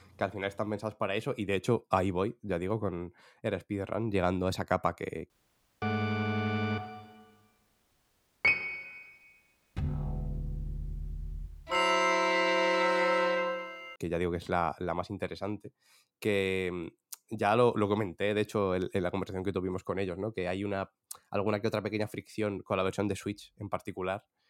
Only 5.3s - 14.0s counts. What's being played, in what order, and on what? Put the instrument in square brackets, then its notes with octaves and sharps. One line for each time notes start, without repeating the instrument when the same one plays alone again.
[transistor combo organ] G#2 A3 F#5 D6
[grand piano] C#7 D#7
[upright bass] E1 D2
[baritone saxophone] F#3 [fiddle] E4 [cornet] C5 [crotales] E6 C7 F7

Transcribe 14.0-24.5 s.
que ya digo que es la, la más interesante. Que mm, ya lo, lo comenté, de hecho, en, en la conversación que tuvimos con ellos, ¿no? Que hay una alguna que otra pequeña fricción con la versión de Switch en particular.